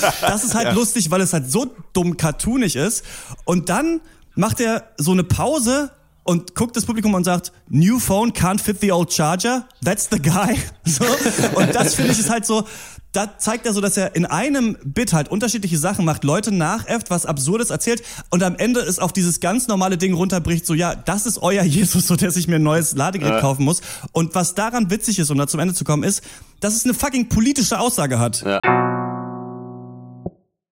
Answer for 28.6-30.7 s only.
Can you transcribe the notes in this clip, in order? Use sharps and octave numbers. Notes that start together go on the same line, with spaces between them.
B2 F#3 C4 F4 F#4 A5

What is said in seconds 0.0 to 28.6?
Das ist halt ja. lustig, weil es halt so dumm cartoonig ist. Und dann macht er so eine Pause und guckt das Publikum und sagt, New phone can't fit the old charger. That's the guy. So. Und das finde ich ist halt so, da zeigt er so, dass er in einem Bit halt unterschiedliche Sachen macht, Leute nachäfft, was Absurdes erzählt und am Ende ist auf dieses ganz normale Ding runterbricht, so ja, das ist euer Jesus, so der sich mir ein neues Ladegerät kaufen muss. Und was daran witzig ist, um da zum Ende zu kommen, ist, dass es eine fucking politische Aussage hat, ja.